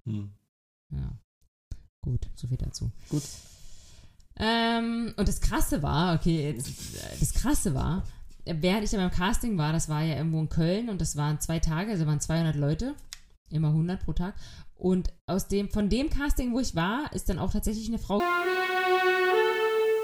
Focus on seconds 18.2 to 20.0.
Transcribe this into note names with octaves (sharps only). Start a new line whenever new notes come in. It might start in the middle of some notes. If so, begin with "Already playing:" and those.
Already playing: F4
F#4
A4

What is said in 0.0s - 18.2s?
Mhm. Ja. Gut, so viel dazu. Gut. Ähm, und das Krasse war, okay, jetzt, äh, das Krasse war, während ich da beim Casting war, das war ja irgendwo in Köln und das waren zwei Tage, also waren 200 Leute, immer 100 pro Tag. Und aus dem, von dem Casting, wo ich war, ist dann auch tatsächlich eine Frau